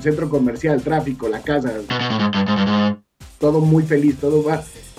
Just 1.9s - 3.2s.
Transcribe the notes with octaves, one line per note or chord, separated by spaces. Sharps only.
B2
B2
A2
G#2
G2
G#2
G2
G#2